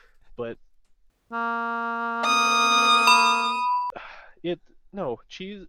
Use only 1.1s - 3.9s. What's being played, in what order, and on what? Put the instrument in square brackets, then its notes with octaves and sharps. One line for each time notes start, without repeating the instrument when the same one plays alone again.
[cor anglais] A#3
[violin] D#6
[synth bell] B5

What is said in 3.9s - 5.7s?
it no cheese.